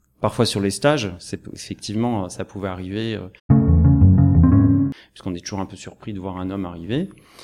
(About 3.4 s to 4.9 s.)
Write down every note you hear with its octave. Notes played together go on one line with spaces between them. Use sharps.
C#3 A3
E2
C#3
F#2
C#3
E2
C4
G#2 C#4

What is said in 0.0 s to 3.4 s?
Parfois sur les stages, c'est effectivement ça pouvait arriver